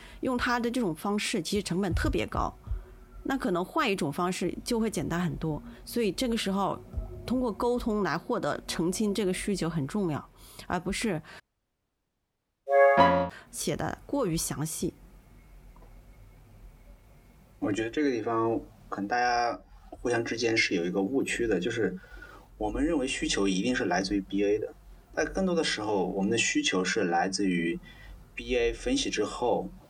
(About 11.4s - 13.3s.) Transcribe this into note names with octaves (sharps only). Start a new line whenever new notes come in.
G#4 C#5 F5
F2 C#4 B5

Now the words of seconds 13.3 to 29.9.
写的过于详细。我觉得这个地方可能大家互相之间是有一个误区的，就是 我们认为需求一定是来自于 BA 的，但更多的时候，我们的需求是来自于 BA 分析之后，